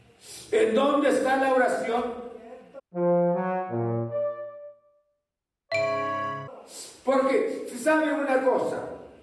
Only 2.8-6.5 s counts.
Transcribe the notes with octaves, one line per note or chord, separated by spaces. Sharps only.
F3
F#3
A#2
D5
G#2 C#3 C#5 E5 B5 D7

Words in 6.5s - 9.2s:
Porque, ¿saben una cosa?